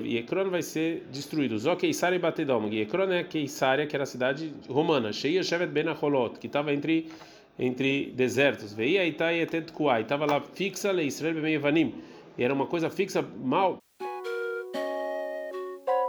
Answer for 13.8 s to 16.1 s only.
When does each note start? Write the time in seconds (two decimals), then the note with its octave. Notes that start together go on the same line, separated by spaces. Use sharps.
14.00 F#4 B4 G#5
14.24 A#4
14.74 C#4 D#5
15.52 F#4
15.87 C5 C#5 F#5 B5